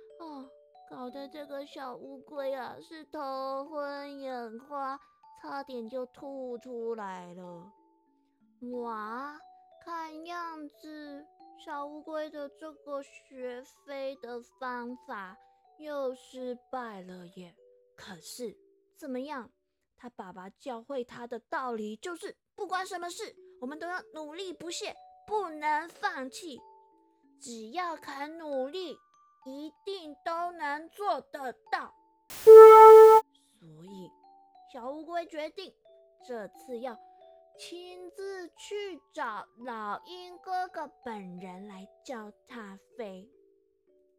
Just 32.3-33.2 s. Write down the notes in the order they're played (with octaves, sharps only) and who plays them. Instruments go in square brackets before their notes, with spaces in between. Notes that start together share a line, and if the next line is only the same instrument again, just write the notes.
[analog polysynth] A4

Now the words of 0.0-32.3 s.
哦，搞得这个小乌龟啊是头昏眼花，差点就吐出来了。哇，看样子小乌龟的这个学飞的方法又失败了耶。可是怎么样？他爸爸教会他的道理就是，不管什么事，我们都要努力不懈，不能放弃。只要肯努力，一定都能做得到。